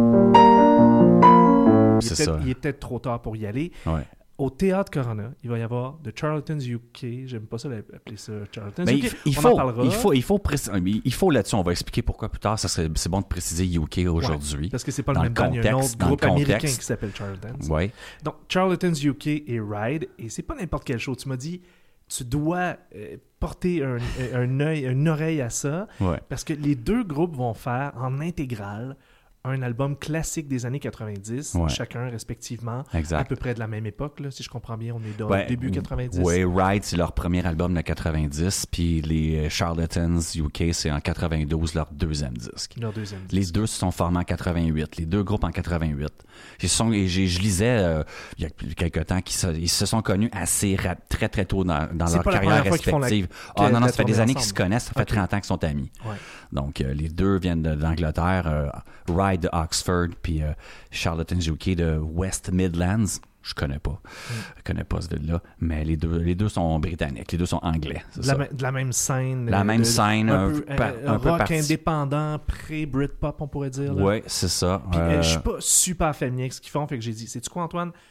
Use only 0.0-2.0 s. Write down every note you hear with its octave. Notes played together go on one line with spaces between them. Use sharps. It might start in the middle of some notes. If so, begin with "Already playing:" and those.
Already playing: A#2
G3
A#3 A#5
D4
A#2
F3
A#3 B5
C#4
A2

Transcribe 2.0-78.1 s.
Peut-être, trop tard pour y aller. Ouais. Au Théâtre Corona, il va y avoir The Charlatans UK. J'aime pas ça appeler ça Charlatans Mais UK. il, il On en faut, parlera. il faut, il faut, préciser- il faut là-dessus, on va expliquer pourquoi plus tard. Ça serait, c'est bon de préciser UK aujourd'hui. Parce que c'est pas Dans le même band, il y a un contexte, autre groupe américain contexte. qui s'appelle Charlatans. Ouais. Donc, Charlatans UK et Ride, et c'est pas n'importe quel show. Tu m'as dit, tu dois euh, porter un, un œil, une oreille à ça, Ouais. parce que les deux groupes vont faire en intégrale un album classique des années 90, Ouais. chacun respectivement, à peu près de la même époque, là, si je comprends bien, on est dans début 90. Ouais, Ride, c'est leur premier album de 90, puis les euh, Charlatans UK, c'est en 92 leur deuxième disque. Leur deuxième Les deux se sont formés en 88, les deux groupes en 88. Ils sont, et je lisais euh, il y a quelques temps qu'ils se, ils se sont connus assez très très tôt dans, leur carrière respective. Ah non, non, la ça fait des années qu'ils se connaissent, ça fait Ok. 30 ans qu'ils sont amis. Ouais. Donc, euh, les deux viennent d'Angleterre. euh, Ride de Oxford, puis euh, Charlatan UK de West Midlands. Je connais pas. Mm. Je connais pas ce là mais les deux, les deux sont britanniques, les deux sont anglais. c'est De la, de même scène. La même de- scène, un, un peu, peu par- un un peu rock indépendant, pré-Britpop, on pourrait dire. là. Ouais, c'est ça. Puis, euh, je suis pas super familier avec ce qu'ils font, fait que j'ai dit, sais-tu quoi, Antoine?